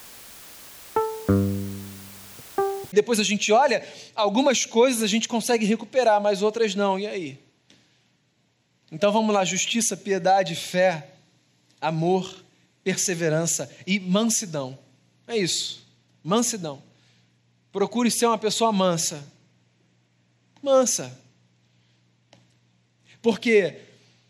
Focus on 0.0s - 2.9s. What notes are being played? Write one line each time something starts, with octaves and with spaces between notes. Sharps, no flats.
A4
G2
G4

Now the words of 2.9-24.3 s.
depois a gente olha, algumas coisas a gente consegue recuperar, mas outras não. E aí? Então vamos lá: justiça, piedade, fé, amor, perseverança e mansidão. É isso. Mansidão. Procure ser uma pessoa mansa. Mansa. Por quê?